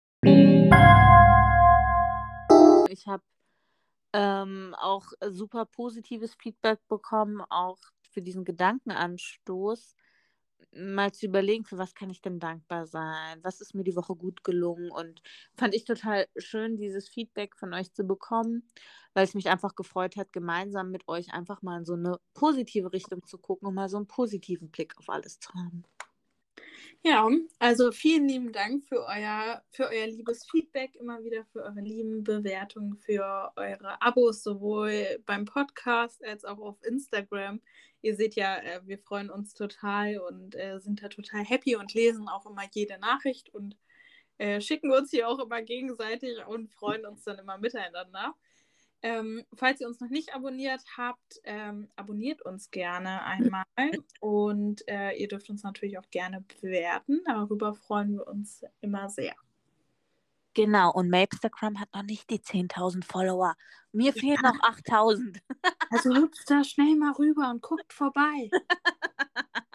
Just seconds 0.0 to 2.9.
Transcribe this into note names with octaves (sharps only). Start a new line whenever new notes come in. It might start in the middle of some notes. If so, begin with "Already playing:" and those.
B2 E3 G3 C#4
C2 G#2 F5 F#5 C6 G#6
D#4 F4 G4 G#4 E5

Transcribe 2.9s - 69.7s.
Ich habe ähm, auch super positives Feedback bekommen, auch für diesen Gedankenanstoß mal zu überlegen, für was kann ich denn dankbar sein? Was ist mir die Woche gut gelungen? Und fand ich total schön, dieses Feedback von euch zu bekommen, weil es mich einfach gefreut hat, gemeinsam mit euch einfach mal in so eine positive Richtung zu gucken und mal so einen positiven Blick auf alles zu haben. Ja, also vielen lieben Dank für euer, für euer liebes Feedback, immer wieder für eure lieben Bewertungen, für eure Abos, sowohl beim Podcast als auch auf Instagram. Ihr seht ja, äh, wir freuen uns total und äh, sind da total happy und lesen auch immer jede Nachricht und äh, schicken uns hier auch immer gegenseitig und freuen uns dann immer miteinander. Ähm, falls ihr uns noch nicht abonniert habt, ähm, abonniert uns gerne einmal und äh, ihr dürft uns natürlich auch gerne bewerten. Darüber freuen wir uns immer sehr. Genau, und Mapstagram hat noch nicht die 10.000 Follower. Mir ja. fehlen noch 8.000. Also hüpft da schnell mal rüber und guckt vorbei.